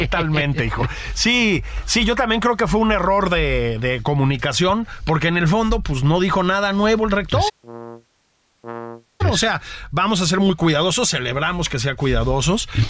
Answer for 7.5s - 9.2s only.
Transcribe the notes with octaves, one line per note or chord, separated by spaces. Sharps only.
A#2
A#2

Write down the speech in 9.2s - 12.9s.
O sea, vamos a ser muy cuidadosos, celebramos que sea cuidadosos.